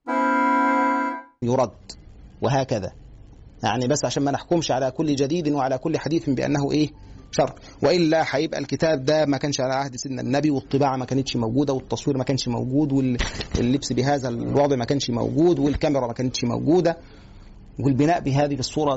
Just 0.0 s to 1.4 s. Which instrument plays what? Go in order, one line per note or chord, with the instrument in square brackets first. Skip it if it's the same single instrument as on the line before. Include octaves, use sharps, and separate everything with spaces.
[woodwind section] B3 C#4 C5 [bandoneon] E4